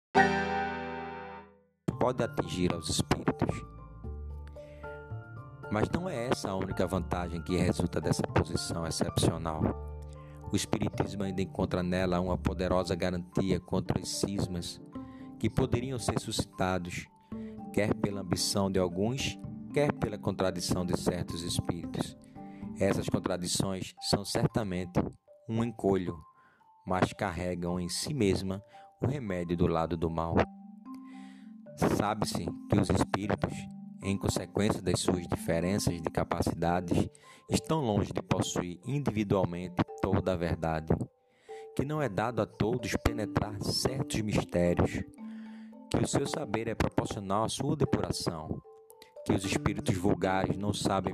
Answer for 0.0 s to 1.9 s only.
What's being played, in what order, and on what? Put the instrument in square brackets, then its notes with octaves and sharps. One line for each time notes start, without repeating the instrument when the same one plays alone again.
[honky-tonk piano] E2 G3 F#5 G5 A6 A#6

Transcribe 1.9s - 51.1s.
pode atingir aos espíritos. Mas não é essa a única vantagem que resulta dessa posição excepcional. O Espiritismo ainda encontra nela uma poderosa garantia contra os cismas que poderiam ser suscitados, quer pela ambição de alguns, quer pela contradição de certos espíritos. Essas contradições são certamente um encolho, mas carregam em si mesma o remédio do lado do mal. Sabe-se que os espíritos em consequência das suas diferenças de capacidades, estão longe de possuir individualmente toda a verdade, que não é dado a todos penetrar certos mistérios, que o seu saber é proporcional à sua depuração, que os espíritos vulgares não sabem